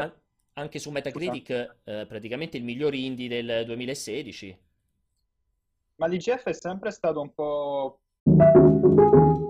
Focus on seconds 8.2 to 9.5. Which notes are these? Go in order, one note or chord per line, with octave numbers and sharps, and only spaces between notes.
D#2 D#3 F#3 A3
E5
D#2 C#3 G#3 F#4
F#2 D#3 G#3 F#4
G#4
D#2 C#3 E3 G#4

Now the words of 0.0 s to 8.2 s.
an- anche su Metacritic, eh, praticamente il miglior indie del 2016. Ma l'IGF è sempre stato un po'